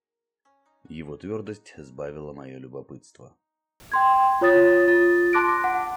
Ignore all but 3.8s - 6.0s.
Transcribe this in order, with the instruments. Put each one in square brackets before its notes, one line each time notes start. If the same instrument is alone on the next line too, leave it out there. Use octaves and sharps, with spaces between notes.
[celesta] G5 C6 G#6
F4 C#5 D#6 A6
F4 A6
A5 C6 D6 F#6 A#6 D7
F#5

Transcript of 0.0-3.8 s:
Его твердость сбавила мое любопытство.